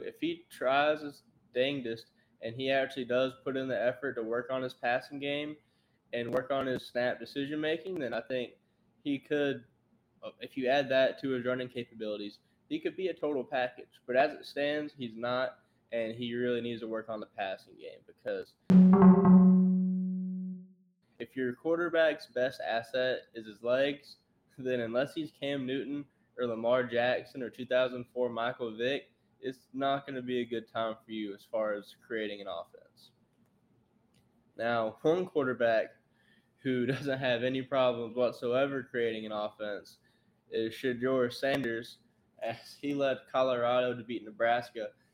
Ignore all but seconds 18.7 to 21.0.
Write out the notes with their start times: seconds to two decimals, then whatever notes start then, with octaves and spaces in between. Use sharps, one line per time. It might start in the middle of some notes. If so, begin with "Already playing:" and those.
Already playing: F#3
18.93 G3
19.02 F#3
19.10 G3
19.25 F#3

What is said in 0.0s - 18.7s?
If he tries his dangest and he actually does put in the effort to work on his passing game and work on his snap decision making, then I think he could, if you add that to his running capabilities, he could be a total package. But as it stands, he's not, and he really needs to work on the passing game because